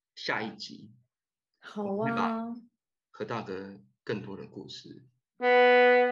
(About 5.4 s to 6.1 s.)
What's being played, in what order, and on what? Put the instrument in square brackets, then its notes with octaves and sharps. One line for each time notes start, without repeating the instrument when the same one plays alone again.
[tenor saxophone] B3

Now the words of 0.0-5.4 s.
下一集。好啊。何大哥更多的故事，